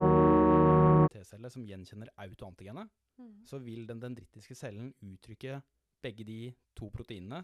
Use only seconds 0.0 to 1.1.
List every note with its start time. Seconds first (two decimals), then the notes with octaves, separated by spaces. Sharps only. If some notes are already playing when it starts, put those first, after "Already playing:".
Already playing: D#2 D#3 F#3